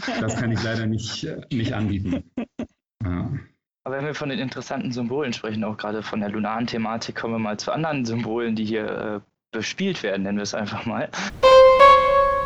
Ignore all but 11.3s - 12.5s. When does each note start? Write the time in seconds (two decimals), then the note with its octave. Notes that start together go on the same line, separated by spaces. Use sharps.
11.43 C5
11.80 C#5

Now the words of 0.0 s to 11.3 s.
das, kann ich leider nicht, nicht anbieten. Ja. Aber wenn wir von den interessanten Symbolen sprechen, auch gerade von der lunaren Thematik, kommen wir mal zu anderen Symbolen, die hier äh, bespielt werden, nennen wir es einfach mal.